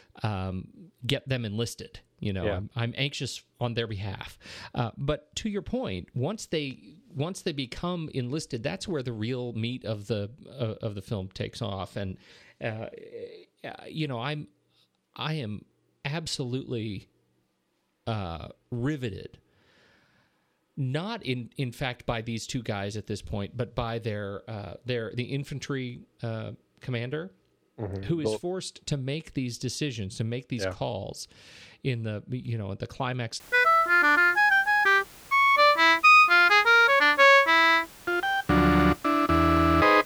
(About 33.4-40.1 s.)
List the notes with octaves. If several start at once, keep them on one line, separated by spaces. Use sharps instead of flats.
B4
E5
F4
D4
F4
G#5
G5
G#5
G4
C#6
D5
E4
D#6
F4
G#4
A#4
C#5
D4
C#5
E4
F4
G5
D2 F3 F#3 D4
D4 E4
E2 D4 E4
D#4 G#4 B4 C5 D#5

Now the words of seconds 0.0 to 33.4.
um, get them enlisted. You know, Yeah. I'm, I'm anxious on their behalf. Uh, but to your point, once they once they become enlisted, that's where the real meat of the uh, of the film takes off. And uh, you know, I'm I am absolutely uh, riveted. Not in in fact by these two guys at this point, but by their uh, their the infantry uh, commander who is forced to make these decisions, to make these Yeah. calls in the you know at the climax